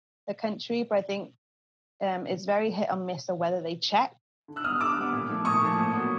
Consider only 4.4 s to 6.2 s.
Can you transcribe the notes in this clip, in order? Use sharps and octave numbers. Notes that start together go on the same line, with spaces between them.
D3
E6 F#6
G3 B3 D#6 F6
D3 D6 E6
G3 B3
A#2
F3 A3
A#2 C#6 D#6
F3 A3
A#2
F#3 B3